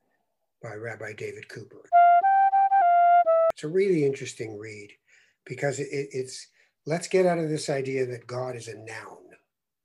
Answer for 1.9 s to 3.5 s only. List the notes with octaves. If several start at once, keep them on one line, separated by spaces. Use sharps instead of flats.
F5
G5
G5
G5
F5
E5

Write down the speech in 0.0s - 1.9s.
by Rabbi David Cooper.